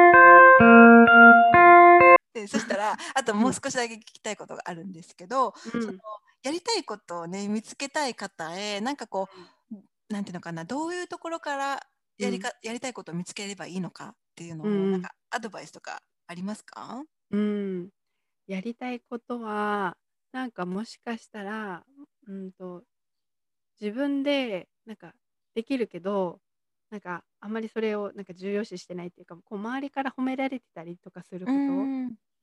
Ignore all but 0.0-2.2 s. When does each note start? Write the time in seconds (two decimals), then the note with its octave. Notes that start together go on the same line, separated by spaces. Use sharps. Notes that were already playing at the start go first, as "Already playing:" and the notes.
Already playing: F4
0.14 C5
0.60 A#3
1.07 F5
1.54 F4
2.00 C5